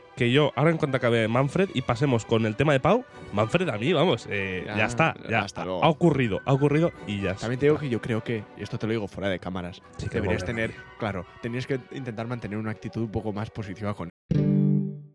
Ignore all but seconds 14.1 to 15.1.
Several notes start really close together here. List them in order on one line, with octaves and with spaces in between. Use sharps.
E3 D3 G3